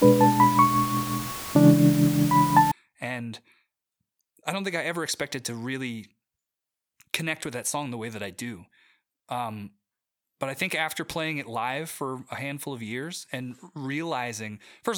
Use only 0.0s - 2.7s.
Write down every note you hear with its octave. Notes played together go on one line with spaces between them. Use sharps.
B2 G#3 D4 B4
A5
B5
C#6
C#3 E3 G#3 D4
B5
A5